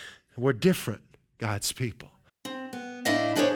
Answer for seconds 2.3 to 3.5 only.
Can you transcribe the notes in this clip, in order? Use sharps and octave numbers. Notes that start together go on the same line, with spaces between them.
C4
B3
A2 D4 E4 D5 D#5 F5
E3 D4 G#4 A#4 C5 C#5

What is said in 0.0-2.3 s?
We're different, God's people.